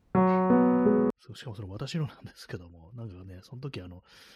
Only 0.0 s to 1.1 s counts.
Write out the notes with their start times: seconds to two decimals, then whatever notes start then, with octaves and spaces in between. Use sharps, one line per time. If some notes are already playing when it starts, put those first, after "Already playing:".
0.15 F#3
0.50 B3
0.85 G#3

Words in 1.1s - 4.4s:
しかもその私のなんですけども、なんかね、その時あの、